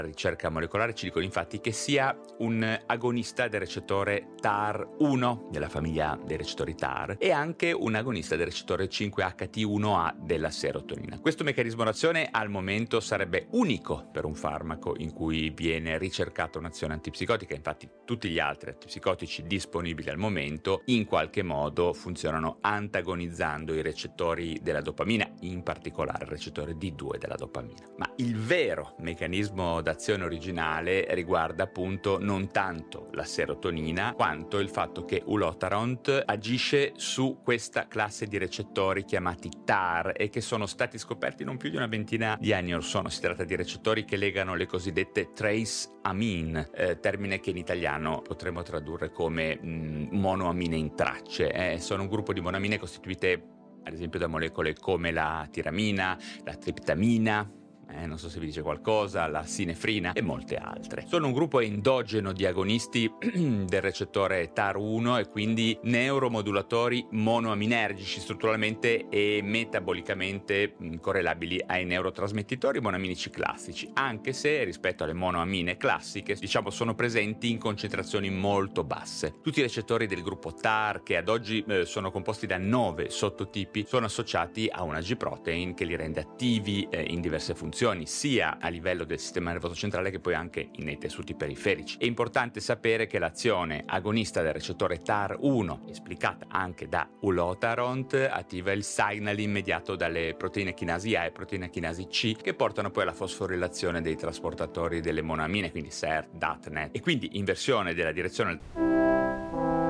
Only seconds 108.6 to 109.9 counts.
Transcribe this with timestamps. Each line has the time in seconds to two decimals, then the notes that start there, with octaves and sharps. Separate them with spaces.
108.76 C3 G3 E4
109.51 E3 C4 E4